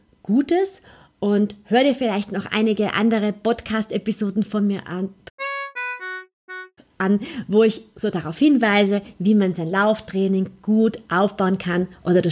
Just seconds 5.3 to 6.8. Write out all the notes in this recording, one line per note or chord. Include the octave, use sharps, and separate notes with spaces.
C#5
B4
F#4
F#4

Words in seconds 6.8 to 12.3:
an, wo ich so darauf hinweise, wie man sein Lauftraining gut aufbauen kann oder du